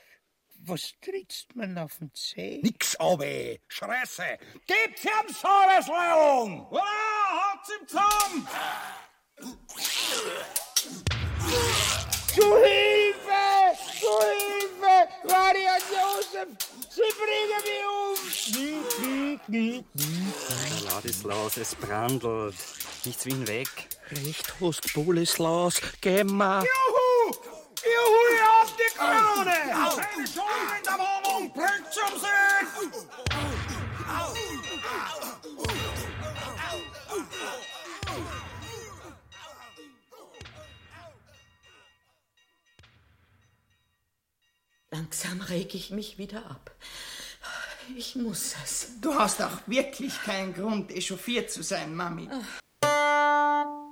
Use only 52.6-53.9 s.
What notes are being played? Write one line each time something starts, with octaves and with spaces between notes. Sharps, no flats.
D4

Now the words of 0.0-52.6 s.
Was trittst man auf den Zeh? Nix, aber Schresse! Gibt's ihm Soresleon! Voilà, hat's im Zaum! Zu Hilfe! Zu Hilfe! Varian Josef! Sie bringen mich um! Ladislaus, es brandelt. Nichts wie weg. Recht hast, Boleslaus. Geh mal. Juhu! Juhu, ihr habt die Krone! Seine Schulden in der Wohnung, bringt zum Sieg! Langsam reg ich mich wieder ab. Ich muss es. Du hast auch wirklich keinen Grund, echauffiert zu sein, Mami.